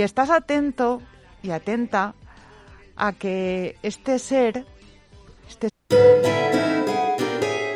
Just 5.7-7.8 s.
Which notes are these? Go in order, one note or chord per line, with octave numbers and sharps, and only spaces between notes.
D2 G#2 F#3 C#4 G#4 B4
D3 G3 E4 E5 G#5 A#5
E3 A3 C4 C#4 D#4 E4
G#4 F5 F#5
C4 D4 F4 G4 A#4
G#4 C#5 E5 G#5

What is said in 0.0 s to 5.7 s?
estás atento y atenta a que este ser este